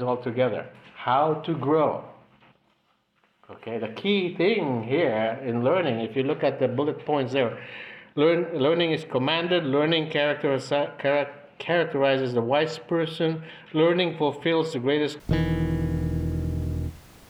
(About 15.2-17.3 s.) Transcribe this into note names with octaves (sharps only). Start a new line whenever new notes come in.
E1 D#3 E3